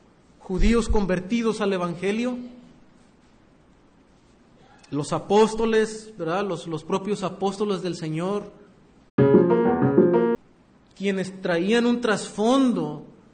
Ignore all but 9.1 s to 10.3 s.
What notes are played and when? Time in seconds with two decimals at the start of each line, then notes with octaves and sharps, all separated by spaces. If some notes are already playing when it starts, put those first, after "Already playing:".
9.18 C#3
9.34 F3
9.50 A#3
9.65 E2
9.82 C#3
9.97 F3
10.13 A#3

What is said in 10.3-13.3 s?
quienes traían un trasfondo